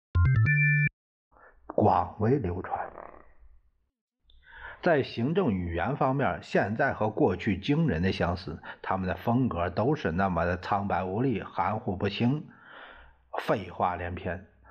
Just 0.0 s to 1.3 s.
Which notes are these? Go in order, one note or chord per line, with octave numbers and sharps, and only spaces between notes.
F2
C3
A2
D3